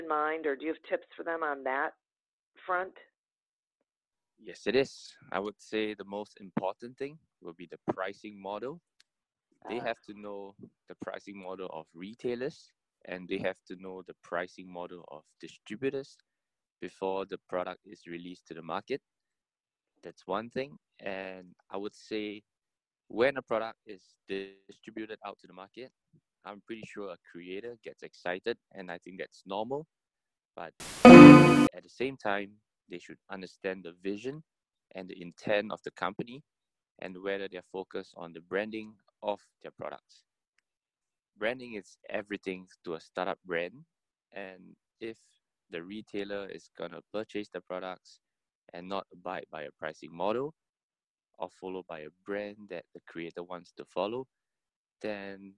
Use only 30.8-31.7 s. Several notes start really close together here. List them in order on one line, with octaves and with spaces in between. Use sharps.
B3 F3 D3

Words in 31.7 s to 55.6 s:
at the same time, they should understand the vision and the intent of the company and whether they're focused on the branding of their products. Branding is everything to a startup brand, and if the retailer is going to purchase the products and not abide by a pricing model or follow by a brand that the creator wants to follow, then